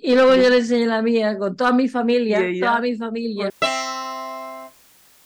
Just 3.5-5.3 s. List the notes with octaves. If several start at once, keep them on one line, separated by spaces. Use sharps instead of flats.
C4 E5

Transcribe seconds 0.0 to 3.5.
Y luego yo le enseñé la mía con toda mi familia, ella, toda mi familia,